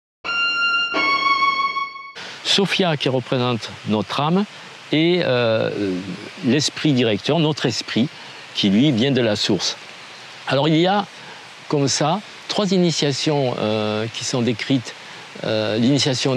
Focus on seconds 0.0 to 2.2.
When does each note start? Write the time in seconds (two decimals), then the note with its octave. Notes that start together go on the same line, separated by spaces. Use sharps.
0.25 F6
0.94 C#6